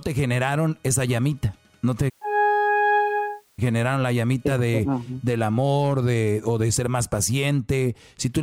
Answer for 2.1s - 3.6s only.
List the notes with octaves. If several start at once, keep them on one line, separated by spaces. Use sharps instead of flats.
G#4 G#5